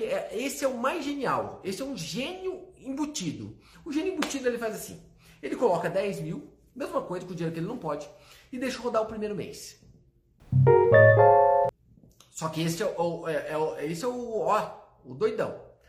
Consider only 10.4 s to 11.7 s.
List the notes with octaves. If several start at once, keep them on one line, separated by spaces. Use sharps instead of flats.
G2 C3
F#4 G#4 A#4
A2 C#5 D#5 A6
G#4 C5 C#5 F5 A5